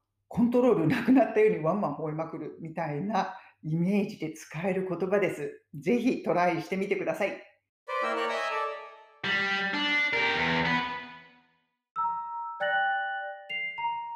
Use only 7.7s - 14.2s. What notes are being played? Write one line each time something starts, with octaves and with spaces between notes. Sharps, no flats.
B4 C5 D5
A#3 E4 A#4 G5 E6
A#4 C#5 D5 F#6
D#5 E5 G#5 A#5 D#6 E6
A4 D5
G3
D4
G4 A#4
E2
B3 B4
A#5 E6
D5 G5 F#6 A6 A#6 F#7
C7 F7
A#5